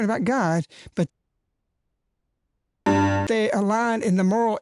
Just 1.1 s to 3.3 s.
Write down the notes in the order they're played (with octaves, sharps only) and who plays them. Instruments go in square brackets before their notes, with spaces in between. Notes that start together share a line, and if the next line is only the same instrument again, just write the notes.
[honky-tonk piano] G2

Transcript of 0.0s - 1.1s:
about God, but